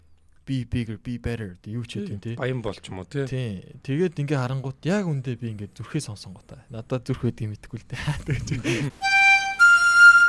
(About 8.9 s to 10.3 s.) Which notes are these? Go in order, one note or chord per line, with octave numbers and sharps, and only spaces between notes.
G5
F6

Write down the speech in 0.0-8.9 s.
be bigger be better гэдэг юу ч гэдэг тий. Баян болч юм уу тий. Тий. Тэгээд ингээ харангуут яг үндэ би ингээ зүрхээ сонсон готой. Надад зүрх байдгийг мэдэхгүй л дээ.